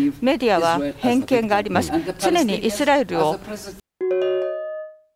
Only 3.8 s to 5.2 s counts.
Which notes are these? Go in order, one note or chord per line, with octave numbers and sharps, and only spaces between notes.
F#4
C#5
D#5
D#5